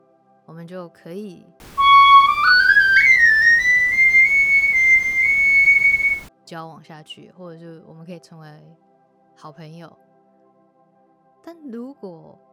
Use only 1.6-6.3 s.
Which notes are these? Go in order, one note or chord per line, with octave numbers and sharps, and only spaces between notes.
C#6
D6
F#6
G6
G#6
G6
C#7
C7
B6
A#6
A6
A#6
B6
B6
C7
C7
C#7
C7
C7
C#7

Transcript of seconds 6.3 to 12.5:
交往下去，或者是我们可以成为好朋友。但如果